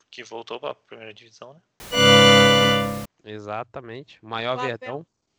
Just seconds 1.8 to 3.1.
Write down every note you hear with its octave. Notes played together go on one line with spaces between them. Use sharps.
G#2 C#3 B4 D5 F5 F#6